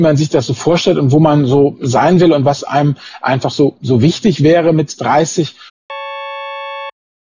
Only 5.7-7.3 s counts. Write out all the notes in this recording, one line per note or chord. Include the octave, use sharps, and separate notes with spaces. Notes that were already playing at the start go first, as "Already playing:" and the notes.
C#5 A5 C#6